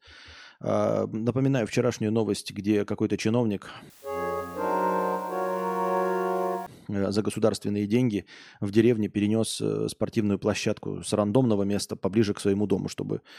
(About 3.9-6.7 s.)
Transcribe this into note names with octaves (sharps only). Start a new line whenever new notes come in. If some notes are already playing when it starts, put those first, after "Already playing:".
F2 G#4 C#5
F#3 D4 D#4 A#4 C5
F#3 F4 F#4 A#4 C#5